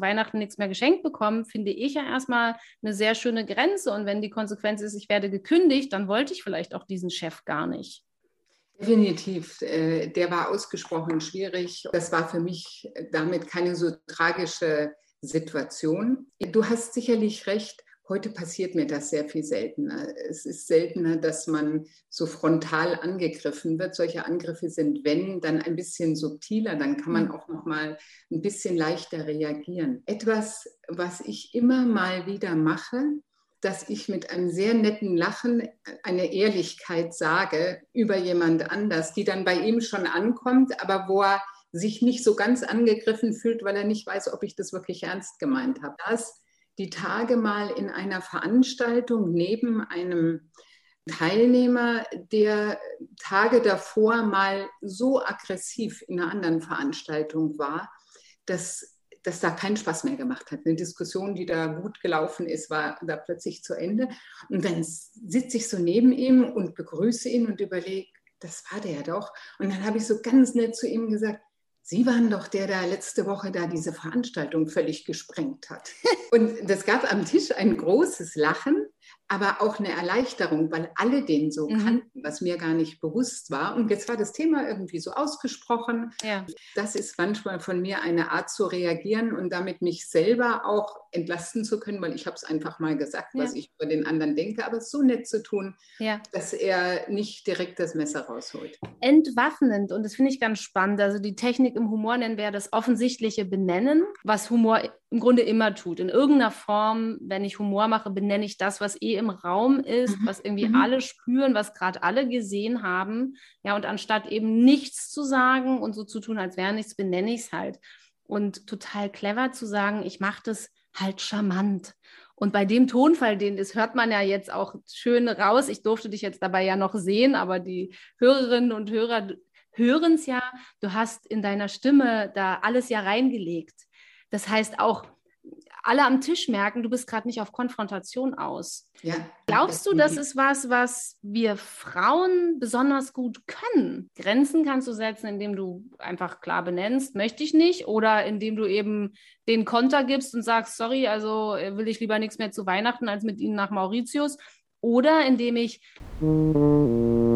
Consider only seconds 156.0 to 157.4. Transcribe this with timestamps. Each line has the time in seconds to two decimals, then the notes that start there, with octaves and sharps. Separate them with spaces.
156.22 D#3
156.55 D3
156.86 A#2